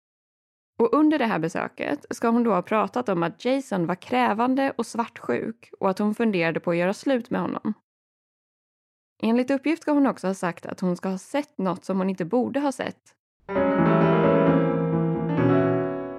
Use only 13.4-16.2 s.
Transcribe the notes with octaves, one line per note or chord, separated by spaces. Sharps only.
G3
F#3 G#3 C#4
F#3 G#3
E3
G3 A3
E3 G3 A3
G#3 A#3
A3 B3 C#4
G3 A3
E3 A#3 C4
E3
E3
E3
D4
B2 B3 C#4
E4 F#4
B2